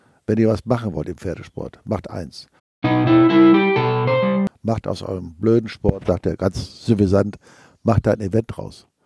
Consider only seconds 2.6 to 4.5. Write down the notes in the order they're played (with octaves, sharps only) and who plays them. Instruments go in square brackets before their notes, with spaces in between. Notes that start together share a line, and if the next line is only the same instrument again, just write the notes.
[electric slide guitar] B2 D#4
E4
G3 E4
G4
B2 A4
C5
G3